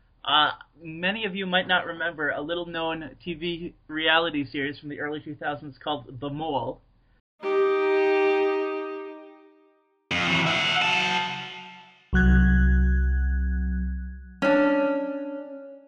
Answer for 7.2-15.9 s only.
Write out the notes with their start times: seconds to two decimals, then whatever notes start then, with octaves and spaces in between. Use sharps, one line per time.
7.42 D#4 G4
10.11 F2
10.27 E3 F#3
10.47 E5 F#5
10.82 F#3 A5
12.13 C2 F#3 F#6 G#6
14.42 C#4 D4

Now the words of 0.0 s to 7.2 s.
uh, many of you might not remember a little known TV reality series from the early 2000s called The Mole.